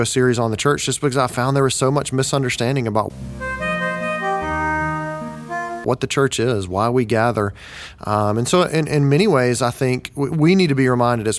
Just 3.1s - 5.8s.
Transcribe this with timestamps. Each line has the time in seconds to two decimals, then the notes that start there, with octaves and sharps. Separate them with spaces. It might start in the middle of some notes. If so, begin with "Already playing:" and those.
Already playing: C2
3.21 A#2
3.40 C5
3.61 F3 D#5
3.81 C5
4.00 A#3 D#5
4.21 G4
4.41 D#2 D#4
4.81 D#3
5.21 A#3
5.49 F4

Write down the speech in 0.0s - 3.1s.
a series on the church just because I found there was so much misunderstanding about